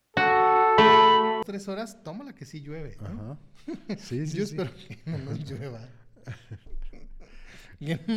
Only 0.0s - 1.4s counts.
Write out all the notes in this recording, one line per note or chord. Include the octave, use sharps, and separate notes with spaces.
F#4 A4
A3 B5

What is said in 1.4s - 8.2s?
tres horas, tómala que sí llueve, ¿no? Ajá. Sí, sí, Yo sí. espero que no nos llueva. que no